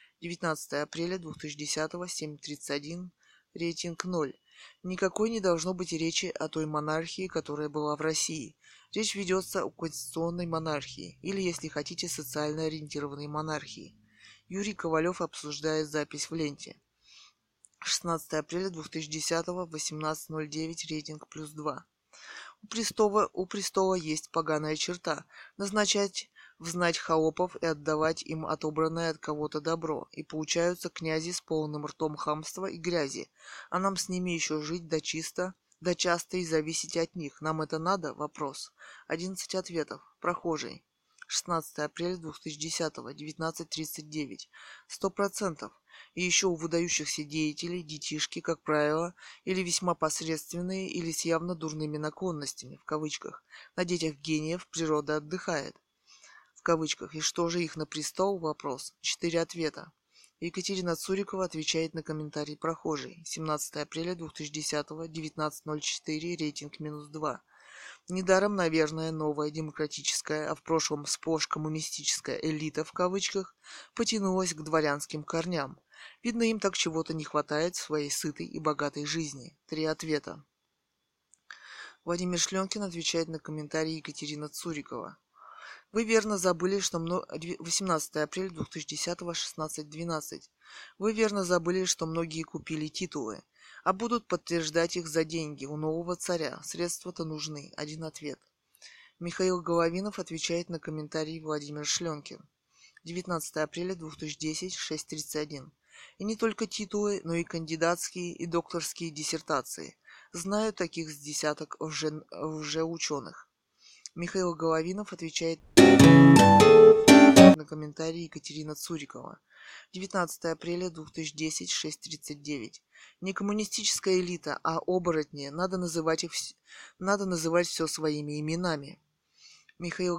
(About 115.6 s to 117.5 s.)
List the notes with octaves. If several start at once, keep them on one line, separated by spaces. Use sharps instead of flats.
E2 G#2 C#3 F#4 G4
C#3 E3
G2 A5
D#2 G#4 A4
A2 C#4 D4 G4 E5 G5
F#3 G3 C#4 G4 C#5 D#5